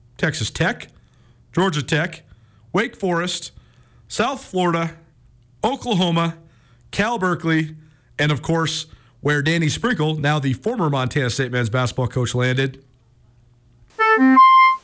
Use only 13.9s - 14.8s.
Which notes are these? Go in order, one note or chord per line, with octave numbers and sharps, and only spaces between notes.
A4
C4
C6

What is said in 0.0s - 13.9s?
Texas Tech, Georgia Tech, Wake Forest, South Florida, Oklahoma, Cal Berkeley, and of course, where Danny Sprinkle, now the former Montana State men's basketball coach, landed,